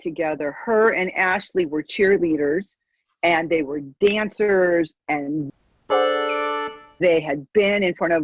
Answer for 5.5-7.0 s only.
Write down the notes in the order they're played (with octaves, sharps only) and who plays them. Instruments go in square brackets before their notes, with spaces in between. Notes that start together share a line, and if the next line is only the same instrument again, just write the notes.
[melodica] D4 A4 D5 [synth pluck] G#4 C5 F#5
[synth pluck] D7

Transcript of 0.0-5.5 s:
together. Her and Ashley were cheerleaders, and they were dancers, and